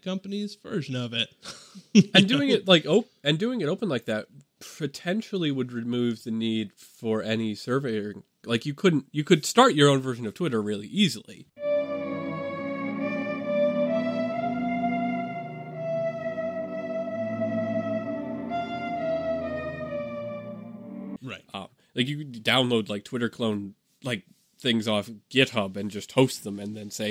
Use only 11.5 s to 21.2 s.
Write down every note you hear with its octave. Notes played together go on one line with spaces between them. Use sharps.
G2 E3 G#3 C#4 D5
C#5
A#2 F3 G#3 C#4
D5
A#2 F3 G#3 B3 D4 D5
E5
E2 C#3 F#3 B3 F5
C3 D#3 F#3 A#3
E5
G2 D3 F#3 B3
E5
A2 F3 A#3 C#4 E5
F2 C3 F3 A#3 D4
F5
E2 C#3 E3 E5
D#5
A#2 F3 G#3 D5
D3 G3 A#3 C#4